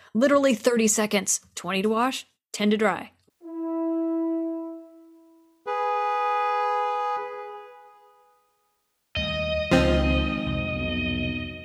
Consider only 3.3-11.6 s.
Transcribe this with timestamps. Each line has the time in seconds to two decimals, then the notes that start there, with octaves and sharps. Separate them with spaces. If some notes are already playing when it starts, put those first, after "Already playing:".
3.43 E4
5.67 G#4 B4
9.16 D#2 G3 A3 D#5
9.71 G#1 C#2 F3 C4
10.46 C2 F2 C3
10.75 B1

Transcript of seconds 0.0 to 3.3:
Literally 30 seconds, 20 to wash, 10 to dry.